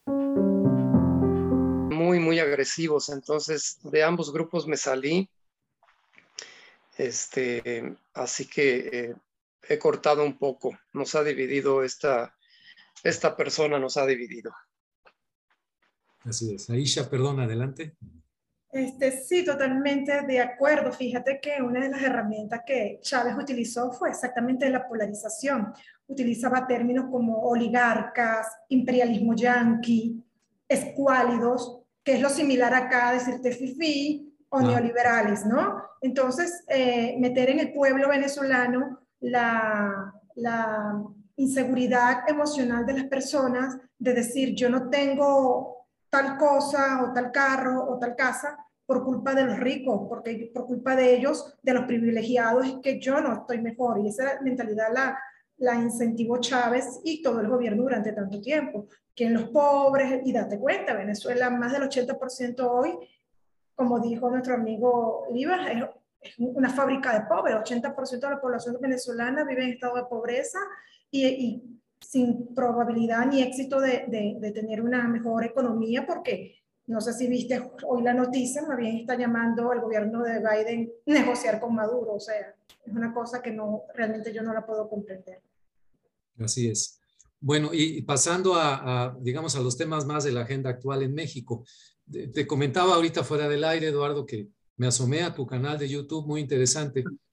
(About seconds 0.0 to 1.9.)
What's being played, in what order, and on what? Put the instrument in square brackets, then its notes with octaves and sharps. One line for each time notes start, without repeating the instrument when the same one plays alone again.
[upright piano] C#4
G3
C3
F2
G4
C4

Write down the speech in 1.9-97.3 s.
muy, muy agresivos. Entonces, de ambos grupos me salí. Este, así que eh, he cortado un poco. Nos ha dividido esta, esta persona, nos ha dividido. Así es. Aisha, perdón, adelante. Este, sí, totalmente de acuerdo. Fíjate que una de las herramientas que Chávez utilizó fue exactamente la polarización. Utilizaba términos como oligarcas, imperialismo yanqui, escuálidos, que es lo similar acá a decirte fifi o neoliberales, ¿no? Entonces, eh, meter en el pueblo venezolano la, inseguridad emocional de las personas, de decir, yo no tengo tal cosa o tal carro o tal casa por culpa de los ricos, porque por culpa de ellos, de los privilegiados, es que yo no estoy mejor. Y esa mentalidad la, la incentivó Chávez y todo el gobierno durante tanto tiempo. Que en los pobres, y date cuenta, Venezuela, más del 80% hoy como dijo nuestro amigo Livas, es, una fábrica de pobres. 80% de la población venezolana vive en estado de pobreza y, y sin probabilidad ni éxito de, de, de, tener una mejor economía porque no sé si viste hoy la noticia, más bien está llamando al gobierno de Biden negociar con Maduro, o sea, es una cosa que no, realmente yo no la puedo comprender. Así es. Bueno, y pasando a, digamos, a los temas más de la agenda actual en México. Te, comentaba ahorita fuera del aire, Eduardo, que me asomé a tu canal de YouTube, muy interesante.